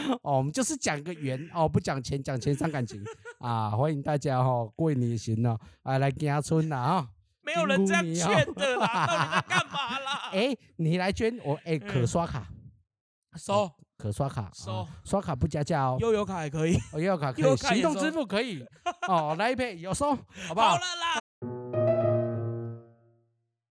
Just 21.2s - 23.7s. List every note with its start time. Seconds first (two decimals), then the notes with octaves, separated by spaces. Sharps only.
21.42 B2
21.73 A#2 D#5
21.87 E5
22.00 A#2 D#5
22.35 A#2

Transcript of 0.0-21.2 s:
哦，我们就是讲个缘哦，不讲钱，讲钱伤感情啊。欢迎大家哈，过年行了啊，来家村呐啊，没有人这样劝的啦， 到底在干嘛啦？哎，你来捐我哎，可刷卡收。可刷卡，收刷卡不加价哦。悠游卡也可以，悠游卡可以， 行动支付可以。哦，来一杯有收，好不好？好了啦。